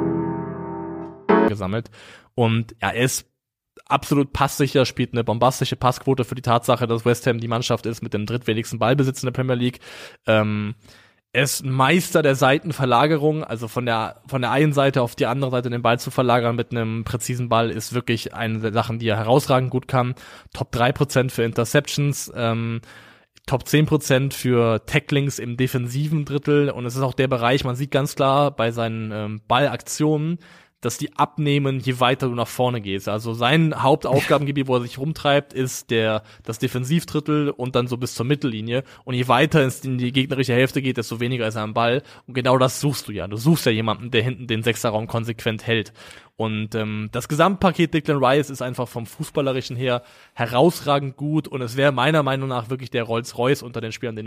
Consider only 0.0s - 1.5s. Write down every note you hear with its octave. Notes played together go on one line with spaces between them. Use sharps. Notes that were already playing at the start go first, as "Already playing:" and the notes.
Already playing: F2 C3 E3 G#3
F#3 A3 C#4 E4 G#4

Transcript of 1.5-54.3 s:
gesammelt. Und ja, er ist absolut passsicher, spielt eine bombastische Passquote für die Tatsache, dass West Ham die Mannschaft ist mit dem drittwenigsten Ballbesitz in der Premier League. Ähm, er ist ein Meister der Seitenverlagerung, also von der von der einen Seite auf die andere Seite den Ball zu verlagern mit einem präzisen Ball ist wirklich eine der Sachen, die er herausragend gut kann. Top 3% für Interceptions, ähm, Top 10% für Tacklings im defensiven Drittel und es ist auch der Bereich, man sieht ganz klar bei seinen ähm, Ballaktionen, dass die abnehmen, je weiter du nach vorne gehst. Also sein Hauptaufgabengebiet, wo er sich rumtreibt, ist der das Defensivdrittel und dann so bis zur Mittellinie. Und je weiter es in die gegnerische Hälfte geht, desto weniger ist er am Ball. Und genau das suchst du ja. Du suchst ja jemanden, der hinten den Sechserraum konsequent hält. Und ähm, das Gesamtpaket Declan Rice ist einfach vom Fußballerischen her herausragend gut und es wäre meiner Meinung nach wirklich der Rolls-Royce unter den Spielern, den